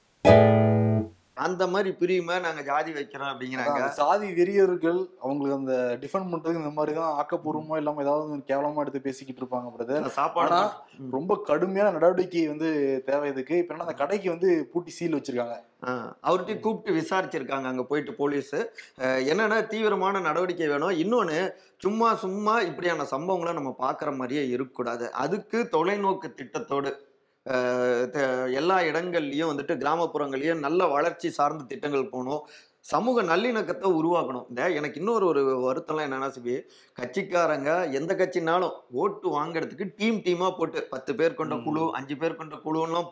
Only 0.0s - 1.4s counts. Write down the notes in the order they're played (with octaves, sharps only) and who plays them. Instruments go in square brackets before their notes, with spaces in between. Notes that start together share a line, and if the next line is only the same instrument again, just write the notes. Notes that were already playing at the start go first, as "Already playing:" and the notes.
[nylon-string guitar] A2 G#4 B4 D5 E5 G#5